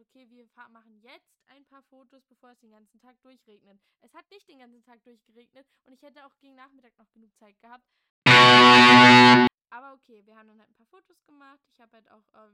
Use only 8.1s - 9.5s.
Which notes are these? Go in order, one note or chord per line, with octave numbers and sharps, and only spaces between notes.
B2 F#4